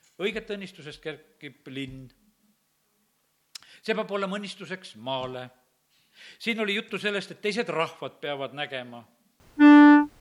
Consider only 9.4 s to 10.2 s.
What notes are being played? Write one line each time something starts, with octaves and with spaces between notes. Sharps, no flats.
D4